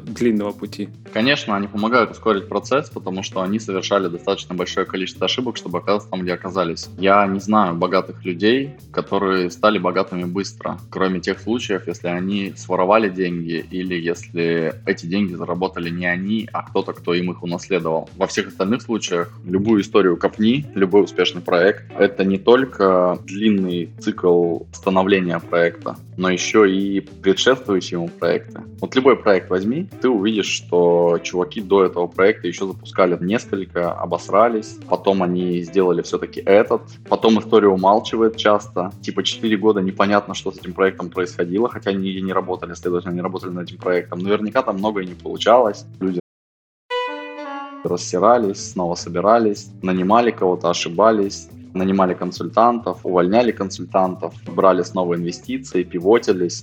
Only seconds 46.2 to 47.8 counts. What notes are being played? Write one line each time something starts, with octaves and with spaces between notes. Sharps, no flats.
B4
D4
D4
C#4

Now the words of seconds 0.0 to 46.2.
длинного пути? Конечно, они помогают ускорить процесс, потому что они совершали совершали достаточно большое количество ошибок, чтобы оказаться там, где оказались. Я не знаю богатых людей, которые стали богатыми быстро, кроме тех случаев, если они своровали деньги или если эти деньги заработали не они, а кто-то, кто им их унаследовал. Во всех остальных случаях любую историю копни, любой успешный проект— это не только длинный цикл становления проекта, но еще и предшествующие ему проекты. Вот любой проект возьми, ты увидишь, что чуваки до этого проекта еще запускали несколько обосрались, потом они сделали все-таки этот, потом история умалчивает часто, типа 4 года непонятно, что с этим проектом происходило, хотя они не работали, следовательно, не работали над этим проектом. Наверняка там многое не получалось, люди